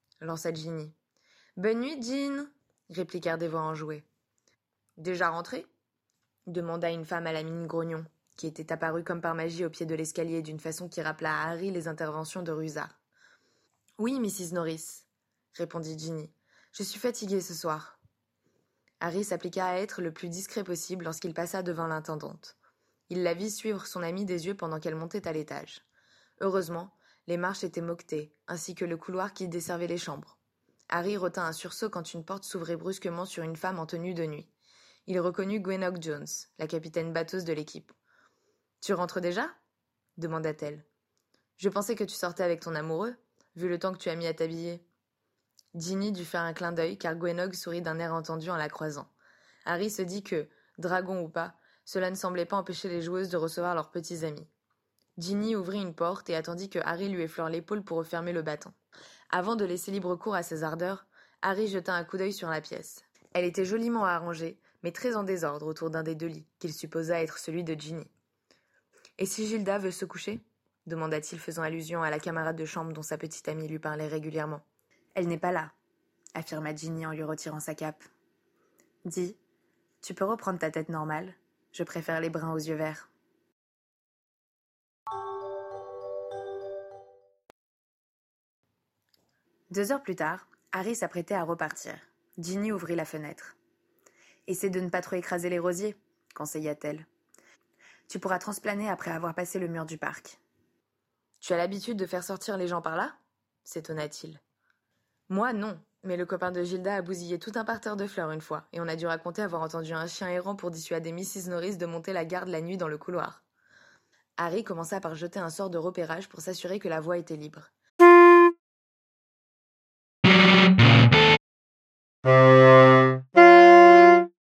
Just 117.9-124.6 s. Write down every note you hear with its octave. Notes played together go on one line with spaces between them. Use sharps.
F4
F#3 G3
A#2 C#3
D#2 A4
C3
F#3 F4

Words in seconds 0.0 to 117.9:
lança Ginny. Bonne nuit, Jean, répliquèrent des voix enjouées. Déjà rentrée? demanda une femme à la mine grognon, qui était apparue comme par magie au pied de l'escalier d'une façon qui rappela à Harry les interventions de Rusard. Oui, Mrs. Norris, répondit Ginny. Je suis fatiguée ce soir. Harry s'appliqua à être le plus discret possible lorsqu'il passa devant l'intendante. Il la vit suivre son amie des yeux pendant qu'elle montait à l'étage. Heureusement, les marches étaient moquetées, ainsi que le couloir qui desservait les chambres. Harry retint un sursaut quand une porte s'ouvrait brusquement sur une femme en tenue de nuit. Il reconnut Gwenog Jones, la capitaine batteuse de l'équipe. Tu rentres déjà? demanda-t-elle. Je pensais que tu sortais avec ton amoureux, vu le temps que tu as mis à t'habiller. Ginny dut faire un clin d'œil car Gwenog sourit d'un air entendu en la croisant. Harry se dit que, dragon ou pas, cela ne semblait pas empêcher les joueuses de recevoir leurs petits amis. Ginny ouvrit une porte et attendit que Harry lui effleure l'épaule pour refermer le bâton. Avant de laisser libre cours à ses ardeurs, Harry jeta un coup d'œil sur la pièce. Elle était joliment arrangée, mais très en désordre autour d'un des deux lits, qu'il supposa être celui de Ginny. Et si Gilda veut se coucher? demanda-t-il faisant allusion à la camarade de chambre dont sa petite amie lui parlait régulièrement. Elle n'est pas là, affirma Ginny en lui retirant sa cape. Dis, tu peux reprendre ta tête normale. Je préfère les bruns aux yeux verts. Deux heures plus tard, Harry s'apprêtait à repartir. Ginny ouvrit la fenêtre. Essaie de ne pas trop écraser les rosiers, conseilla-t-elle. Tu pourras transplaner après avoir passé le mur du parc. Tu as l'habitude de faire sortir les gens par là? s'étonna-t-il. Moi, non. Mais le copain de Gilda a bousillé tout un parterre de fleurs une fois, et on a dû raconter avoir entendu un chien errant pour dissuader Mrs. Norris de monter la garde la nuit dans le couloir. Harry commença par jeter un sort de repérage pour s'assurer que la voie était libre.